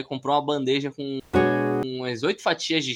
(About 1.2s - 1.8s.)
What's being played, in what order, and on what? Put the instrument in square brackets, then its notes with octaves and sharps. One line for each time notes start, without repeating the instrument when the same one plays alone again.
[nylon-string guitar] B2 G#3 D4 G#4 C#5 [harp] F#4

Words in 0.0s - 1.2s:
e comprou uma bandeja com